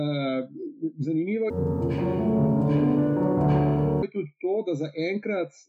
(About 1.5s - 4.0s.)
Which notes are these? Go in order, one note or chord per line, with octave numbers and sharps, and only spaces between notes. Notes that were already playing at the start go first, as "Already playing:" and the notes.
Already playing: F2 F#3 A#3
C#3
C#2
F#3
A3
C#3
D3
B3
D4
F#3
D2
F#3
A#3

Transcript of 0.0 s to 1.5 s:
zanimivo